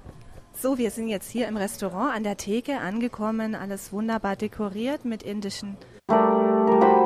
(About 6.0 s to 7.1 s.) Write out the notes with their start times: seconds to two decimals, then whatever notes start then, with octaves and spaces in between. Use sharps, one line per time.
6.09 G3 A3 A#4 D5
6.67 G3 A#4
6.81 F#4 C5 G5 B5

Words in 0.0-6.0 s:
So, wir sind jetzt hier im Restaurant an der Theke angekommen. Alles wunderbar dekoriert mit indischen